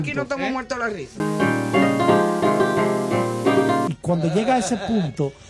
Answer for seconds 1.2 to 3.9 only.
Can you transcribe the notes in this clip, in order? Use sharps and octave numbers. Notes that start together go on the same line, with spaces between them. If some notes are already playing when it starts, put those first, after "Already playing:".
Already playing: D#3 G#3 D#4
A#2 G3 C#4 G5
C#3 G3 C#4 F5
D#5
F4
F3 G#3 D#4 G4
C3 D#3 G#3 F4
G4
C3 F3 G#3
A#2 G3 C4
C#3 G3 A#3 D#4 G4
G4
F4